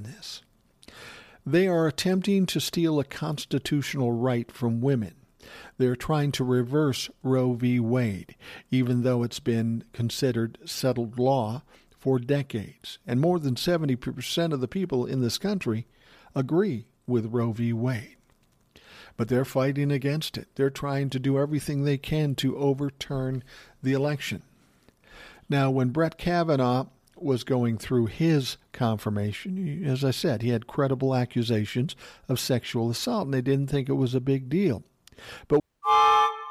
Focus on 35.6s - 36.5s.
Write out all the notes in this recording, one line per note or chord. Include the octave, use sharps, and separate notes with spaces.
A4 G#5 C6 D6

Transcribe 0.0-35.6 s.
this. They are attempting to steal a constitutional right from women. They're trying to reverse Roe v. Wade, even though it's been considered settled law for decades. And more than 70% of the people in this country agree with Roe v. Wade. But they're fighting against it. They're trying to do everything they can to overturn the election. Now, when Brett Kavanaugh was going through his confirmation, as I said, he had credible accusations of sexual assault, and they didn't think it was a big deal. But